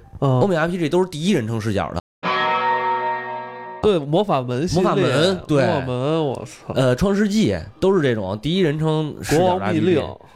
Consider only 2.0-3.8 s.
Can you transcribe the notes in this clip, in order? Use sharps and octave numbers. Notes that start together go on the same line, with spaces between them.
B2 F#3 A#3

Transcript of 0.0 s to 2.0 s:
欧美 RPG 都是第一人称视角的。